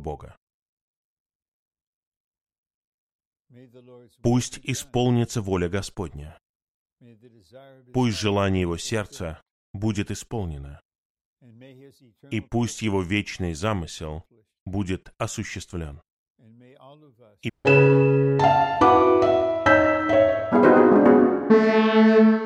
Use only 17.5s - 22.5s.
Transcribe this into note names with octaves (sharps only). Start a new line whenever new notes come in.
C#3 C#4 B4 E7
F5 A5
E4 F#4 B4 F#5 D6
E5
D#4 C#5 E6 G6 B6
C#5 E5
G3 B3 E4 G#4 F5
C4 D#4 F#4 B4 C5
B3 F4 G#4
G#3 D4
B3 C#4 F4 F#4 G#4
A3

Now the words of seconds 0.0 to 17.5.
Бога. Пусть исполнится воля Господня. Пусть желание его сердца будет исполнено. И пусть его вечный замысел будет осуществлен. И